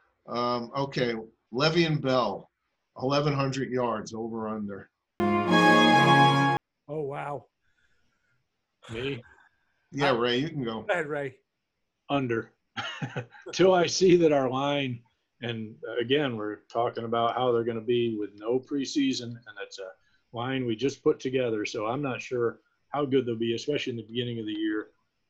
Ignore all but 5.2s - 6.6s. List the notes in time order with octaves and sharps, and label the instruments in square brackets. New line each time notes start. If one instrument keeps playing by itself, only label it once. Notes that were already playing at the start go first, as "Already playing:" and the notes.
Already playing: [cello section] G#2 G#3 F4
[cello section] F3 A#3 D#4 G#4 C#5 [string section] G#5
[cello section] C#3 F3 C#4 F4 A#4 [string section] G#5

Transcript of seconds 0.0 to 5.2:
Um, okay, Le'Veon Bell, 1,100 yards over under.